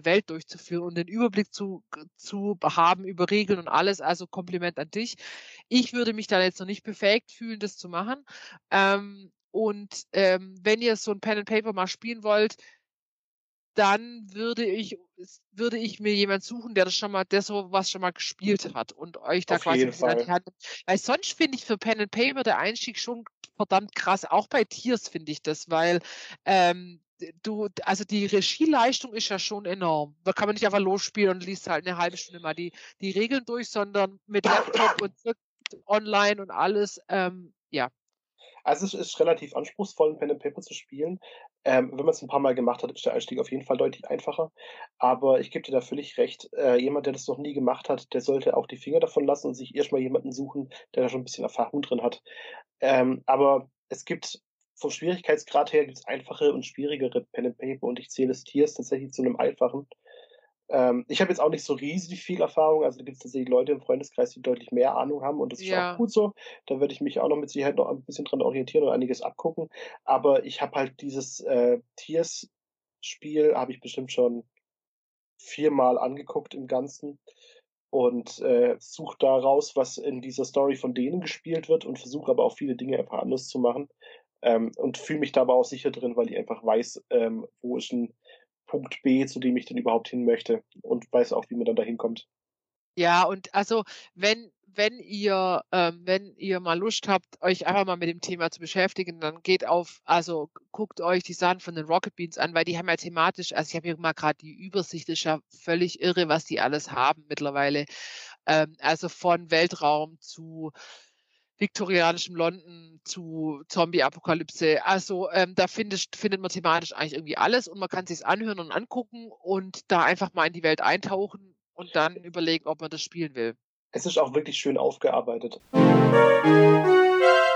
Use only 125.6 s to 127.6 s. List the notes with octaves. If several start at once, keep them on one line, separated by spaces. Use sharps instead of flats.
C3 D#3 F3 A3 C4
A#4 C#5 D5
D#3 D#4 G#4 G#5
F#4 F#5
C5 E5 F5 F6 G6